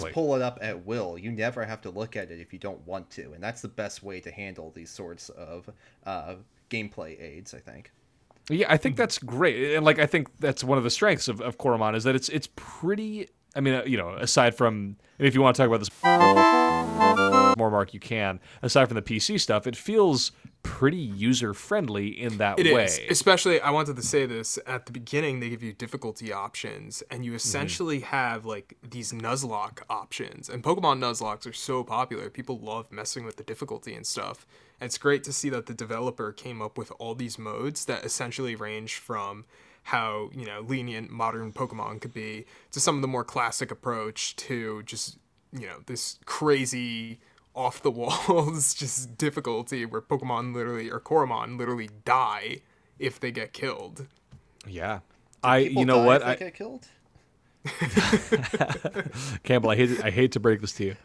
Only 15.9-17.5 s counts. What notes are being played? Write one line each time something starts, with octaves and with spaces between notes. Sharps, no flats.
F3 G5 B5
G2 A5 C6
E4 A5 C6
B3
E2
A3
G2 A5 C6
G2 D6 F6
C4 C6 E6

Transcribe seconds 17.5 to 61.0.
more, Mark, you can. Aside from the PC stuff, it feels pretty user friendly in that It is, way. Especially, I wanted to say this at the beginning. They give you difficulty options, and Mm-hmm. you essentially have like these Nuzlocke options. And Pokemon Nuzlockes are so popular; people love messing with the difficulty and stuff. And it's great to see that the developer came up with all these modes that essentially range from how you know lenient modern Pokemon could be to some of the more classic approach to just you know this crazy off the walls just difficulty where Pokemon literally or Coromon literally die if they get killed. yeah, I you know die what if they I, get killed. Campbell, I hate I hate to break this to you.